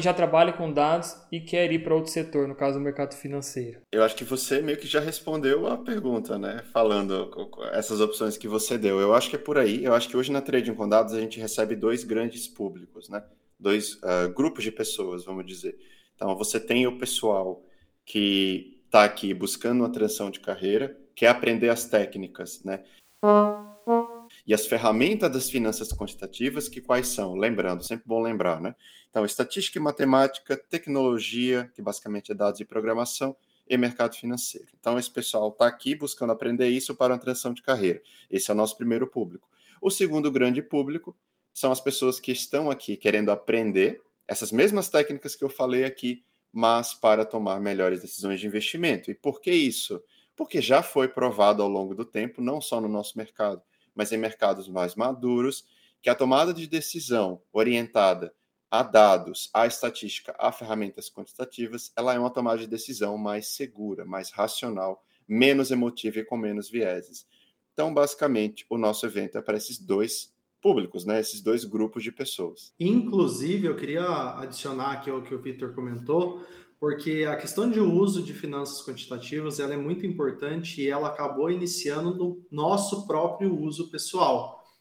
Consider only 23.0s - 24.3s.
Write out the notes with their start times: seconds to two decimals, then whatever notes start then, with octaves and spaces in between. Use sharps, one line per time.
23.23 G#3
23.88 A#3